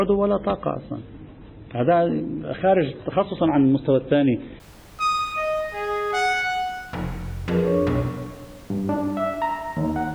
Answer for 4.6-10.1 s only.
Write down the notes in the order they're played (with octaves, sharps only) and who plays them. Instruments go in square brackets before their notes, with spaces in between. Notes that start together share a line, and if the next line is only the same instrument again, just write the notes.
[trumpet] D#6
D#5
G#4
F#5
[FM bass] F1
[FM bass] F2 [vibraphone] G#4 A#4 B4
[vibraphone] D4 C#5 C#6
[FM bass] B1
[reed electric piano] G2
D4
E5
A#5
D#2
F#5